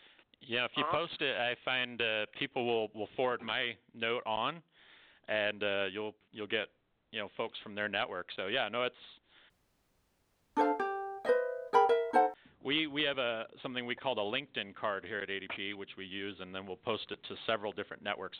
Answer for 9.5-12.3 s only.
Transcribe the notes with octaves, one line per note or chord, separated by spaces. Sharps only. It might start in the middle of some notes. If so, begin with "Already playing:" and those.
D4 A4 C5 F5
G4
B4 C5 D#5 E5
G#4 A#4 G5 B5
A#4 E5
D#4 A4 C5 F#5